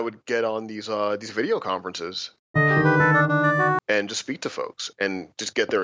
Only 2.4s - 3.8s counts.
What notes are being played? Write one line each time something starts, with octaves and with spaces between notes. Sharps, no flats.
D3 D#5
G4
D#3
B4
D#3 A4
D4
D4
D5
F#4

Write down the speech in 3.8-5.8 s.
and just speak to folks and just get their